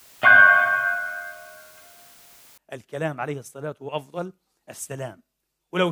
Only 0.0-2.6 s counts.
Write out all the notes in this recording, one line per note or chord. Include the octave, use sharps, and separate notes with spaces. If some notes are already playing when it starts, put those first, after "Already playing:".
D#5 F5 C#6 F#6 G6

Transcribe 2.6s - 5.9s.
الكلام عليه الصلاة وأفضل السلام. ولو